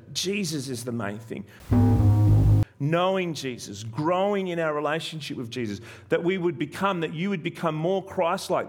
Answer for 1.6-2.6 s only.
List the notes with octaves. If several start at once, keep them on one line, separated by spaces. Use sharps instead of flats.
G#2 B3
G#2
A1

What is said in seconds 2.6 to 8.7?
Knowing Jesus, growing in our relationship with Jesus, that we would become, that you would become more Christ like.